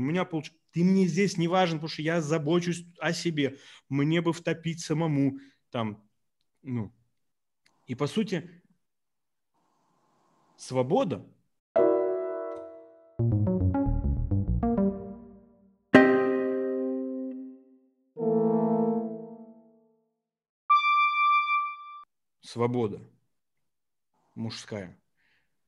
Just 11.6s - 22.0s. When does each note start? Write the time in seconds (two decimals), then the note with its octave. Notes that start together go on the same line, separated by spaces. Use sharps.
11.76 E4 F#4 A#4 D5 E5
13.19 A#2
13.32 G#2
13.47 F#3
13.61 F#2
13.74 C#4
13.86 D#1
14.04 C#2
14.17 D#1
14.31 G2
14.48 A#1
14.63 A#3
14.78 G3
15.95 C4 G4 D#5
18.19 E3 A3 A#3 A4
20.70 D6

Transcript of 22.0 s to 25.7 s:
свобода мужская,